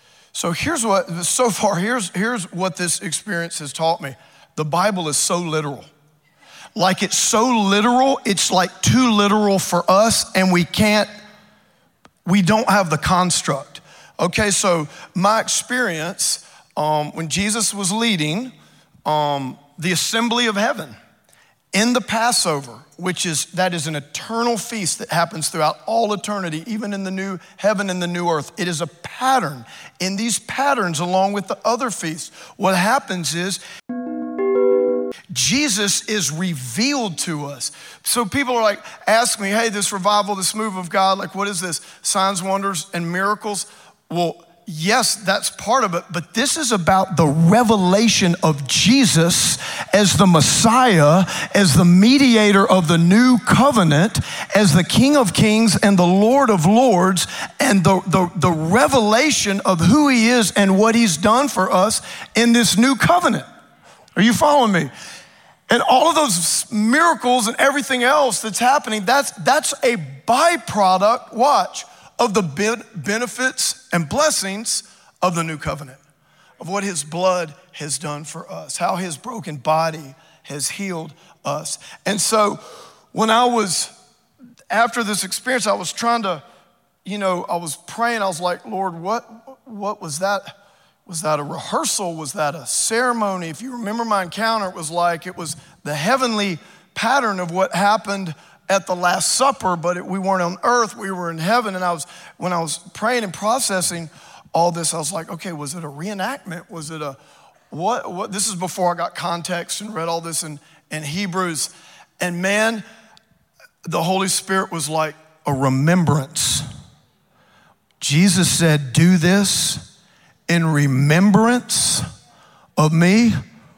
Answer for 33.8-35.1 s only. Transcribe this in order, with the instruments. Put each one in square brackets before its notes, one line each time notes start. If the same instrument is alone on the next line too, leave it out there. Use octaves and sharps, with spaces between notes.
[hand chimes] B3
D#4
B3
G4
B3 B4
D#4
B3